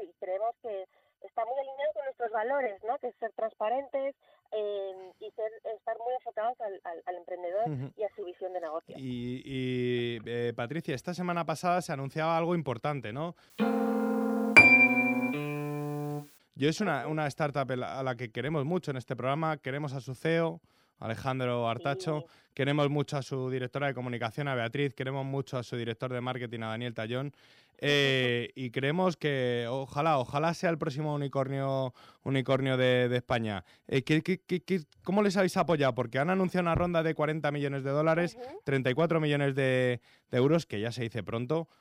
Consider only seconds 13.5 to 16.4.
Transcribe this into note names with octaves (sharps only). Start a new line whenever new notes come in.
A3 A#3 C4
B2 B3 C4 D7
D3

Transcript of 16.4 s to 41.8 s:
Yo es una, una startup a la que queremos mucho en este programa, queremos a su CEO, Alejandro Artacho, queremos mucho a su directora de comunicación, a Beatriz, queremos mucho a su director de marketing, a Daniel Tallón, eh, y creemos que ojalá, ojalá sea el próximo unicornio, unicornio de, de España. Eh, ¿qué- qué- qué- qué- cómo les habéis apoyado? Porque han anunciado una ronda de 40 millones de dólares, 34 millones de, de euros, que ya se dice pronto.